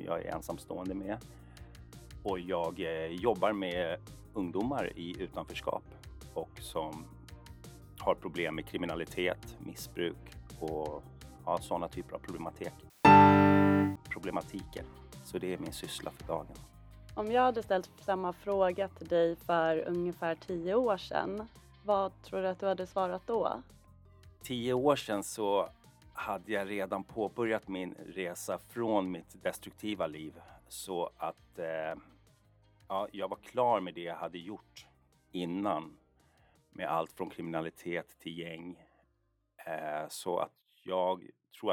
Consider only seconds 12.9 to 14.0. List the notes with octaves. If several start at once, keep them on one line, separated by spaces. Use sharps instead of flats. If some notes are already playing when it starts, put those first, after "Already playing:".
G2 D3 G3 A5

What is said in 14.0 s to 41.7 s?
problematiker. Så det är min syssla för dagen. Om jag hade ställt samma fråga till dig för ungefär tio år sedan, vad tror du att du hade svarat då? Tio år sedan så hade jag redan påbörjat min resa från mitt destruktiva liv så att eh, ja, jag var klar med det jag hade gjort innan. Med allt från kriminalitet till gäng. Eh, så att jag tror